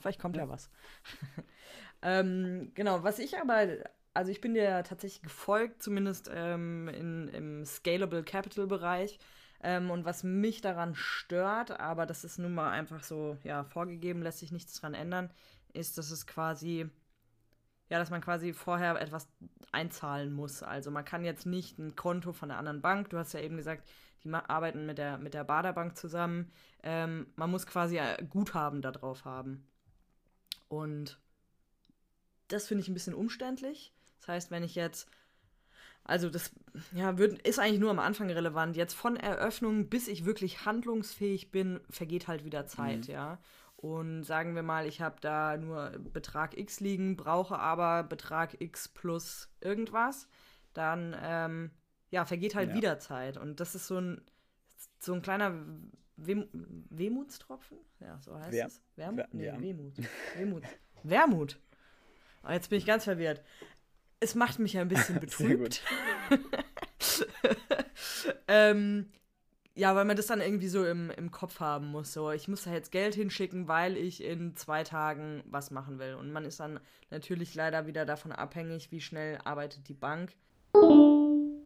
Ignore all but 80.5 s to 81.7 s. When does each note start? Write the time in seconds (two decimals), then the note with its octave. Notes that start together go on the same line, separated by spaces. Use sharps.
80.75 G#4
80.82 E4
80.90 D4